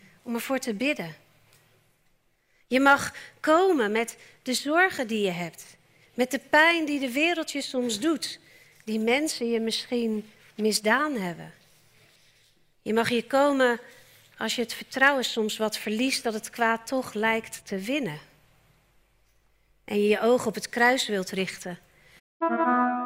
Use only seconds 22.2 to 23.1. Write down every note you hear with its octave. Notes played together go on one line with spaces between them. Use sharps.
E4
A#3
E4
B3